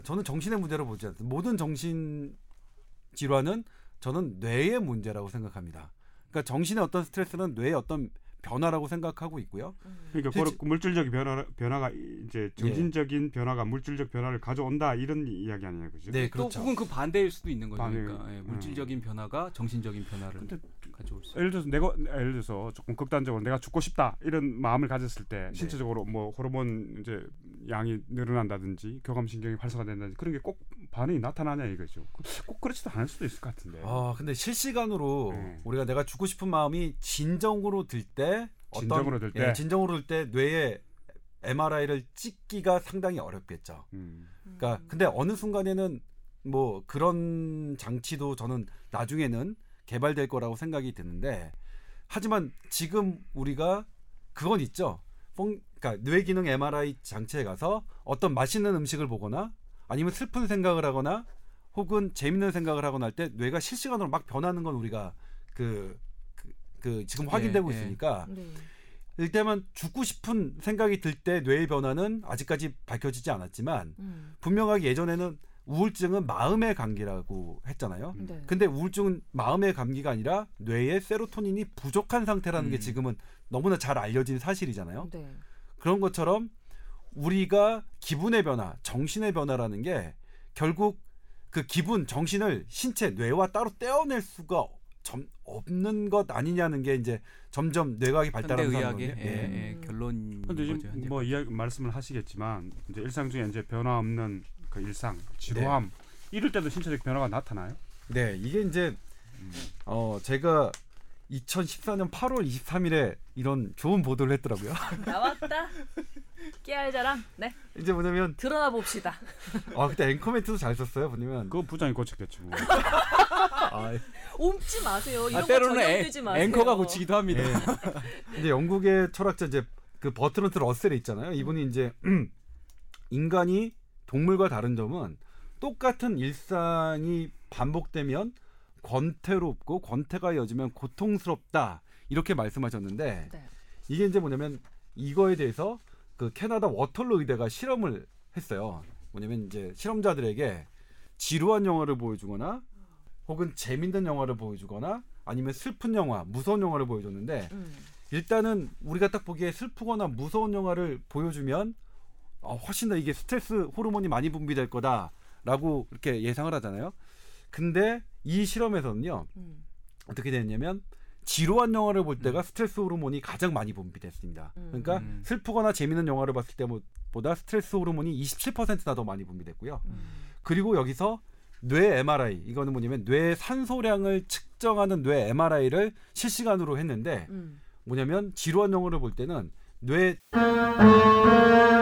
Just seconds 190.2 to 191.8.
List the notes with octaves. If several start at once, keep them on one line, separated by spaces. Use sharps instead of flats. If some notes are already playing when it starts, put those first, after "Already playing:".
A#3
A3
A#3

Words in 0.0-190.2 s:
저는 정신의 문제로 보지 않습니다. 모든 정신 질환은 저는 뇌의 문제라고 생각합니다. 그러니까 정신의 어떤 스트레스는 뇌의 어떤 변화라고 생각하고 있고요. 그러니까 실제- 그 물질적 변화 변화가 이제 정신적인 변화가 물질적 변화를 가져온다 이런 이야기 아니에요, 그죠? 네, 또 그렇죠. 혹은 그 반대일 수도 있는 거죠. 반대. 그러니까 예, 음. 물질적인 변화가 정신적인 변화를 근데 가져올 수. 예를 들어서 내가 예를 들어서 조금 극단적으로 내가 죽고 싶다 이런 마음을 가졌을 때 신체적으로 뭐 호르몬 이제 양이 늘어난다든지 교감신경이 활성화 된다든지 그런 게꼭 반응이 나타나냐 이거죠. 꼭 그렇지도 않을 수도 있을 것 같은데. 아, 근데 실시간으로 네. 우리가 내가 죽고 싶은 마음이 진정으로 들때 어떤 진정으로 들 때? 예, 진정으로 들때 뇌에 MRI를 찍기가 상당히 어렵겠죠. 음. 그러니까 근데 어느 순간에는 뭐 그런 장치도 저는 나중에는 개발될 거라고 생각이 드는데 하지만 지금 우리가 그건 있죠. 뽕, 그러니까 뇌 기능 MRI 장치에 가서 어떤 맛있는 음식을 보거나 아니면 슬픈 생각을 하거나 혹은 재밌는 생각을 하거나 할때 뇌가 실시간으로 막 변하는 건 우리가 그, 그, 그 지금 확인되고 예, 예. 있으니까 네. 일테면 죽고 싶은 생각이 들때 뇌의 변화는 아직까지 밝혀지지 않았지만 음. 분명하게 예전에는 우울증은 마음의 감기라고 했잖아요. 네. 근데 우울증은 마음의 감기가 아니라 뇌의 세로토닌이 부족한 상태라는 게 음. 지금은 너무나 잘 알려진 사실이잖아요. 네. 그런 것처럼 우리가 기분의 변화, 정신의 변화라는 게 결국 그 기분, 정신을 신체, 뇌와 따로 떼어낼 수가 점, 없는 것 아니냐는 게 이제 점점 뇌과학이 발달하는 의학의 거거든요. 예, 예. 예, 결론인 근데 거죠. 지금 현재. 뭐 이야기 말씀을 하시겠지만 이제 일상 중에 이제 변화 없는 그 일상 지루함 이럴 때도 신체적 변화가 나타나요? 네, 이게 이제 어 제가 2014년 8월 23일에 이런 좋은 보도를 했더라고요. 나왔다. 깨알 자랑. 네. 이제 뭐냐면 드러나 봅시다. 아 그때 앵커 멘트도 잘 썼어요. 뭐냐면 그거 부장이 고쳤겠지 뭐. 아, 옮지 마세요. 이런 아, 거 때로는 애, 전염되지 마세요. 앵커가 고치기도 합니다. 예. 이제 영국의 철학자 이제 그 버트런트 러셀이 있잖아요. 이분이 이제 인간이 동물과 다른 점은 똑같은 일상이 반복되면 권태롭고 권태가 이어지면 고통스럽다 이렇게 말씀하셨는데 네. 이게 이제 뭐냐면 이거에 대해서 그 캐나다 워털로 의대가 실험을 했어요. 뭐냐면 이제 실험자들에게 지루한 영화를 보여주거나 혹은 재밌는 영화를 보여주거나 아니면 슬픈 영화, 무서운 영화를 보여줬는데 음. 일단은 우리가 딱 보기에 슬프거나 무서운 영화를 보여주면 어, 훨씬 더 이게 스트레스 호르몬이 많이 분비될 거다라고 이렇게 예상을 하잖아요. 근데 이 실험에서는요 음. 어떻게 됐냐면 지루한 영화를 볼 때가 스트레스 호르몬이 가장 많이 분비됐습니다. 음. 그러니까 음. 슬프거나 슬프거나 재미있는 영화를 봤을 때보다 스트레스 호르몬이 27%나 더 많이 분비됐고요. 음. 그리고 여기서 뇌 MRI 이거는 뭐냐면 뇌 산소량을 측정하는 뇌 MRI를 실시간으로 했는데 음. 뭐냐면 지루한 영화를 볼 때는 뇌